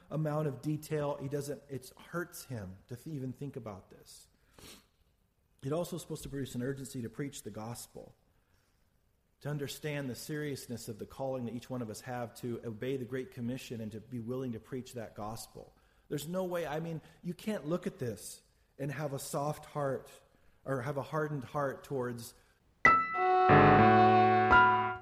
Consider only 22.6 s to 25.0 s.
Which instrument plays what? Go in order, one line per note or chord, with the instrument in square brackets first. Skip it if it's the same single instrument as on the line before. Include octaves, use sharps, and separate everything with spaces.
[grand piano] E6 B6
[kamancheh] F#4
[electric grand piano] G#1 D3 G#3
A2
[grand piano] B5 F6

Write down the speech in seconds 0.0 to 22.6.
amount of detail. He doesn't. It hurts him to th- even think about this. It also is supposed to produce an urgency to preach the gospel, to understand the seriousness of the calling that each one of us have to obey the Great Commission and to be willing to preach that gospel. There's no way. I mean, you can't look at this and have a soft heart or have a hardened heart towards